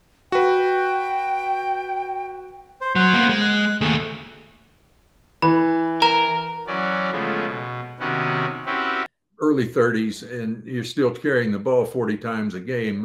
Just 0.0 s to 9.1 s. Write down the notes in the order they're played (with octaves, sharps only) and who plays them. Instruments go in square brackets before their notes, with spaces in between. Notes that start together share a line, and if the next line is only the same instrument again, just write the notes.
[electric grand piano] F#4 B4 [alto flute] G5
[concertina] C5
[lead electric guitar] F#3 [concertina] C5 F#5
[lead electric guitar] A#3 B3
G#3
[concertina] F#6
[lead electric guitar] D#2 A3 [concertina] G#4
[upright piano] E3 [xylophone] B5
[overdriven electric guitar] A#4 [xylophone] A#5
[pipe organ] E3 F#3 C#4 F#4 D5
C#3 F3 G#3 A3 B3
B2
C3 D#3 B3 C#4 F#4
C4 C#4 E4 F#4 G4 B4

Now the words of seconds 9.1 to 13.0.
early 30s and you're still carrying the ball 40 times a game.